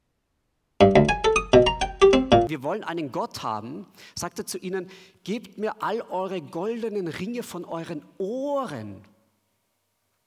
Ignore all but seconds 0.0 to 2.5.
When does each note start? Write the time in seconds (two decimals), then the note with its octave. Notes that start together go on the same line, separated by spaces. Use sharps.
0.81 G2
0.96 D2
1.09 G#5
1.25 A4
1.36 D#6
1.53 B2
1.67 A#5
1.82 G5
2.02 G4
2.13 C4
2.32 A#2